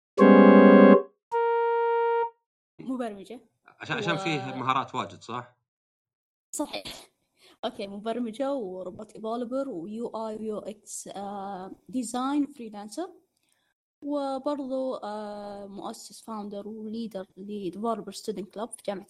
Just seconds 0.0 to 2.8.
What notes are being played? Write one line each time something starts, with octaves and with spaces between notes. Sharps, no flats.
G3 G#3 B3 C#4 C5 C#5
A#4